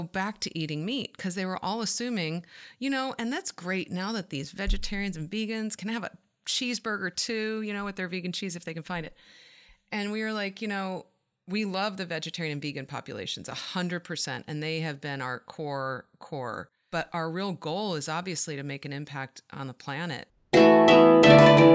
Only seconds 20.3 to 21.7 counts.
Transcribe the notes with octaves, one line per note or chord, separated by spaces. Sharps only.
E3 A3 F#4
E3 B3 E5
D3 A3 E5
D5
B4
D5
E3 D5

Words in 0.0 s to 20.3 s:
back to eating meat because they were all assuming, you know, and that's great now that these vegetarians and vegans can have a cheeseburger too, you know, with their vegan cheese if they can find it. And we were like, you know, we love the vegetarian and vegan populations 100%, and they have been our core, core. But our real goal is obviously to make an impact on the planet